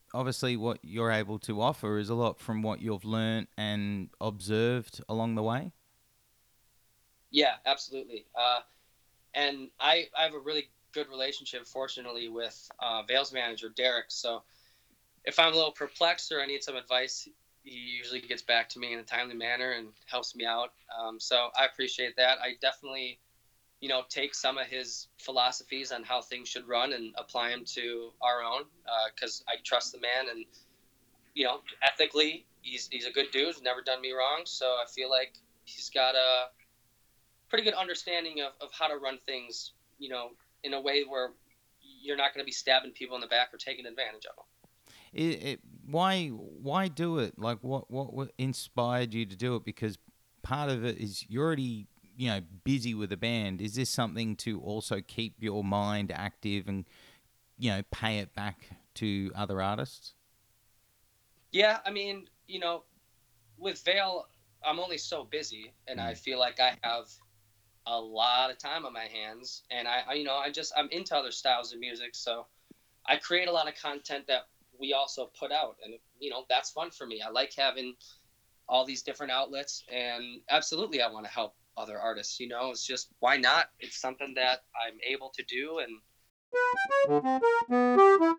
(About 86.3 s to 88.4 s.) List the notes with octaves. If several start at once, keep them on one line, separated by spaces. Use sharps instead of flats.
B4
G5
C#5
D3
C4
A#4
B3
G4
E4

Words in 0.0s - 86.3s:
obviously, what you're able to offer is a lot from what you've learned and observed along the way. Yeah, absolutely. Uh, and I, I have a really good relationship, fortunately, with uh, Veil's manager, Derek. So if I'm a little perplexed or I need some advice, he usually gets back to me in a timely manner and helps me out. Um, so I appreciate that. I definitely, you know, take some of his philosophies on how things should run and apply them to our own because I trust the man and, you know, ethically, he's, he's a good dude, he's never done me wrong. So I feel like he's got a pretty good understanding of, of how to run things, you know, in a way where you're not going to be stabbing people in the back or taking advantage of them. It, it, why why do it? Like what, what what inspired you to do it? Because part of it is you're already you know busy with a band. Is this something to also keep your mind active and you know pay it back to other artists? Yeah, I mean, you know, with Veil, I'm only so busy, and hmm. I feel like I have a lot of time on my hands, and I, I, you know, I just I'm into other styles of music, so I create a lot of content that we also put out, and you know, that's fun for me. I like having all these different outlets, and absolutely, I want to help other artists. You know, it's just why not? It's something that I'm able to do, and